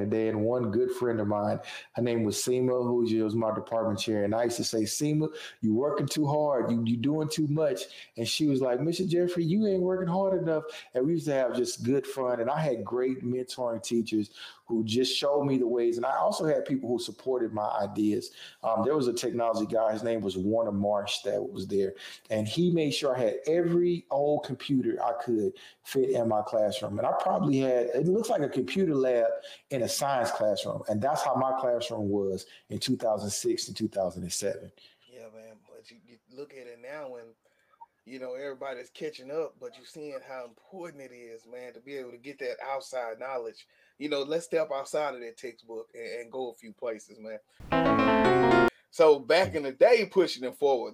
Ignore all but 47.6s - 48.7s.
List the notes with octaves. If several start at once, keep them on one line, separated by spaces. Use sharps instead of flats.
E3 C4
C#4
A2
C4
A3
C3 F#4
A#3
F4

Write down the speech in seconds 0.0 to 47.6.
the day, and one good friend of mine, her name was Seema, who was my department chair, and I used to say, Seema, you working too hard, you you doing too much, and she was like, Mr. Jeffery, you ain't working hard enough, and we used to have just good fun, and I had great mentoring teachers who just showed me the ways, and I also had people who supported my ideas. Um, there was a technology guy, his name was Warner Marsh, that was there, and he made sure I had every old computer I could fit in my classroom, and I probably had it looks like a computer lab in a science classroom, and that's how my classroom was in 2006 and 2007. Yeah, man. But you, you look at it now and you know everybody's catching up, but you're seeing how important it is, man, to be able to get that outside knowledge. You know, let's step outside of that textbook and, and go a few places, man.